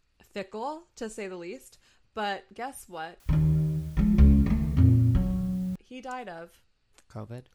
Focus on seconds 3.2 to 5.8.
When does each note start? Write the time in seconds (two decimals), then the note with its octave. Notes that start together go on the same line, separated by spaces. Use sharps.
3.29 D#2 D#3
3.97 F3 G#3
4.18 C#2
4.46 D#3 A3
4.77 F2 A#2
5.15 F#3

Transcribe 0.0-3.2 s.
fickle to say the least. But guess what?